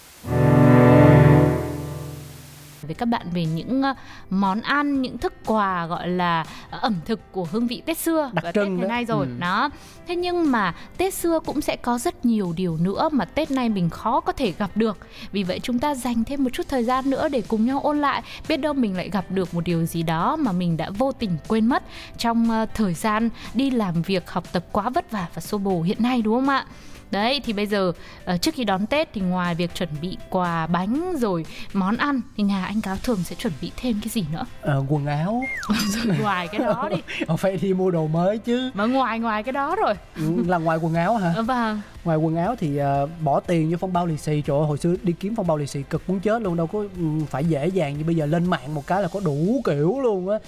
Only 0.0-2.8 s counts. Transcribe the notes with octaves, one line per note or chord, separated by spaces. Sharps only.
E2 B2 D3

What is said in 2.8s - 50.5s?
với các bạn về những ờ, món ăn, những thức quà gọi là ờ, ẩm thực của hương vị Tết xưa Đặc và trưng Tết ngày nay rồi. Ừ. Đó. Thế nhưng mà Tết xưa cũng sẽ có rất nhiều điều nữa mà Tết nay mình khó có thể gặp được. Vì vậy chúng ta dành thêm một chút thời gian nữa để cùng nhau ôn lại. Biết đâu mình lại gặp được một điều gì đó mà mình đã vô tình quên mất trong ờ, thời gian đi làm việc, học tập quá vất vả và xô bồ hiện nay, đúng không ạ? Đấy thì bây giờ ờ, trước khi đón Tết thì ngoài việc chuẩn bị quà bánh rồi món ăn thì nhà anh cáo thường sẽ chuẩn bị thêm cái gì nữa? Ờ, quần áo. rồi ngoài cái đó đi. Ờ, phải đi mua đồ mới chứ. Mà ngoài ngoài cái đó rồi. Ừ, là ngoài quần áo hả? Ờ, Vâng. Ngoài quần áo thì ờ, bỏ tiền vô phong bao lì xì Trời ơi, hồi xưa đi kiếm phong bao lì xì cực muốn chết luôn Đâu có ừ, phải dễ dàng như bây giờ lên mạng một cái là có đủ kiểu luôn á